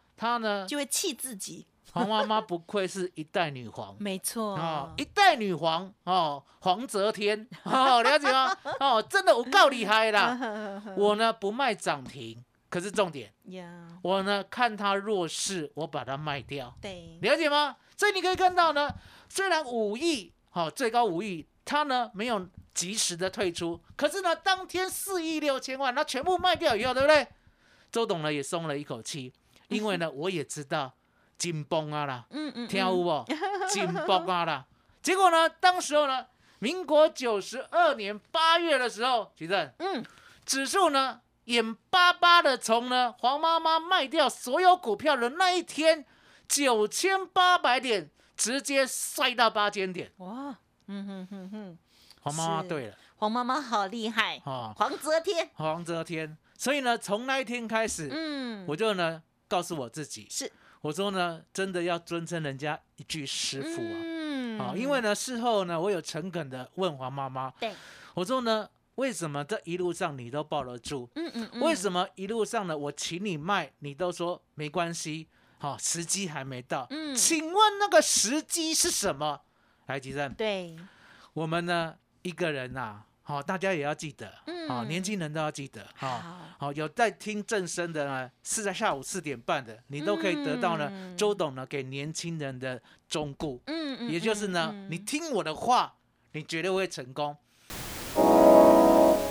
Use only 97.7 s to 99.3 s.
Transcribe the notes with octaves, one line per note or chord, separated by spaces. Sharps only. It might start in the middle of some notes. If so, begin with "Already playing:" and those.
B2 F#3 G#3 C#4 D#4 E4